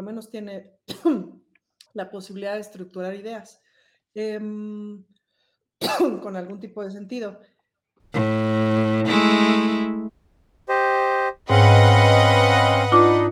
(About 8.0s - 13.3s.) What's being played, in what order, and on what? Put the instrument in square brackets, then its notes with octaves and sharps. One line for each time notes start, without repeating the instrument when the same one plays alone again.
[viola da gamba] A2
G#3 A3 E4
[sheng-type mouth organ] G4 C5 D#5
[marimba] G#2 [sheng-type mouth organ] C4 C#4 F5 [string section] B4 D#5 F#5
[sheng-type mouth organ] D4 D#4 [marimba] F4 D6